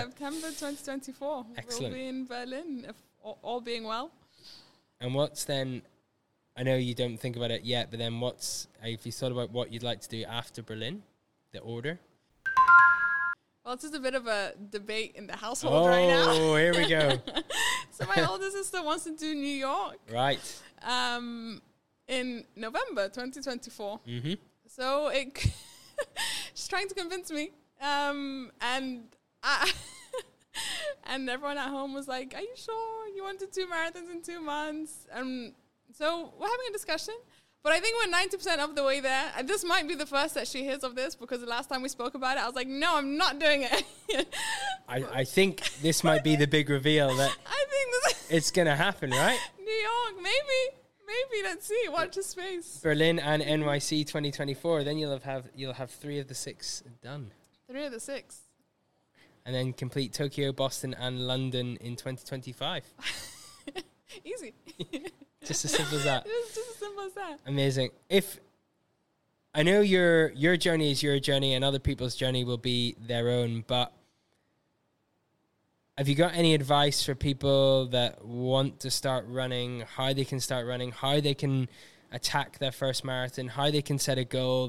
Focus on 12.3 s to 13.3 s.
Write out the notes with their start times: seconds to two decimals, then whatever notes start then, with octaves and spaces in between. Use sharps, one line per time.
12.46 G6
12.57 C6
12.68 F6
12.79 G#6